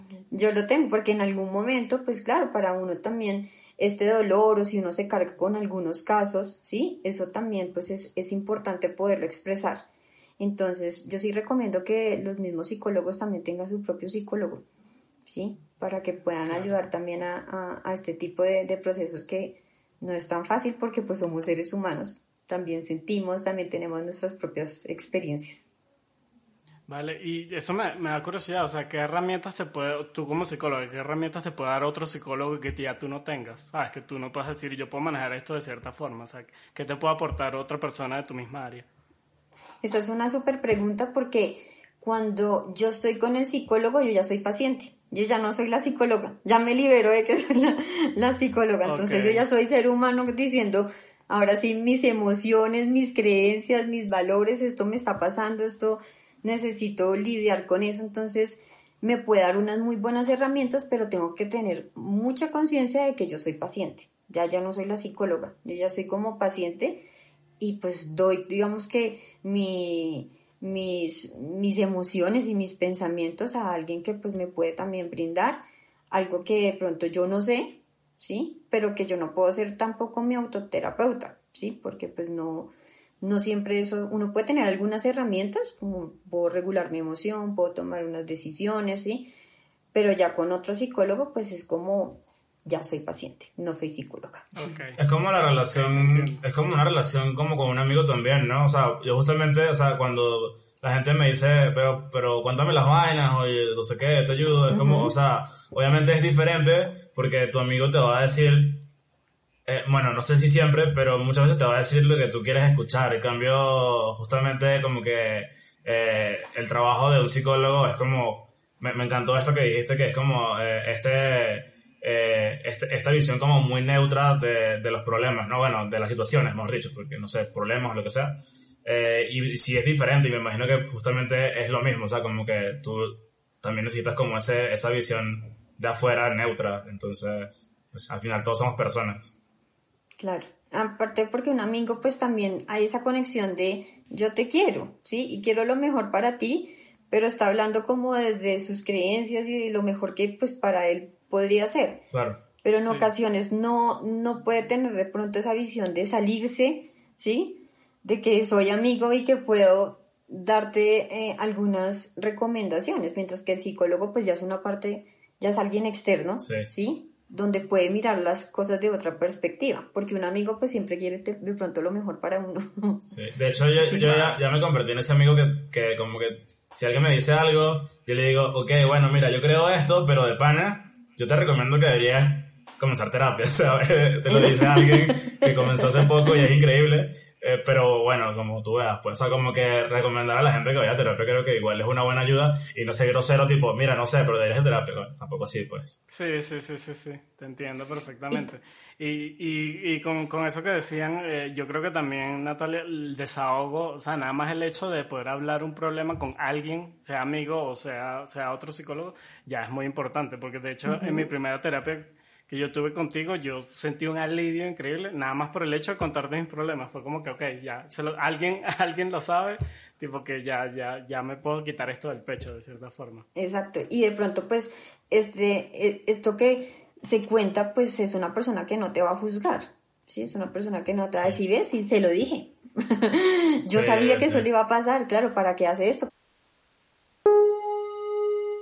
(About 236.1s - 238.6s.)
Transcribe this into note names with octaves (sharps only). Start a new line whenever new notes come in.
G#4